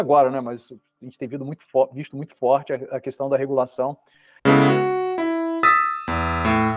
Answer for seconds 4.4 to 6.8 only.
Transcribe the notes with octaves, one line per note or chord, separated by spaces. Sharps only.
C#3 G#3 B3 E4 A4
F#4
E4
D#6 E6 A6 B6
E2
A2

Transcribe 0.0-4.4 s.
agora, né, mas a gente tem visto muito, visto muito forte a, questão da regulação